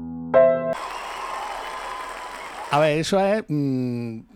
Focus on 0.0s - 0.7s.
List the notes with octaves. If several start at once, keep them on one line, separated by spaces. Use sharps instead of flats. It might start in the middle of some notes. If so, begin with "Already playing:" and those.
Already playing: E2
C5 E5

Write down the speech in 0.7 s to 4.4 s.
A ver, eso es mm,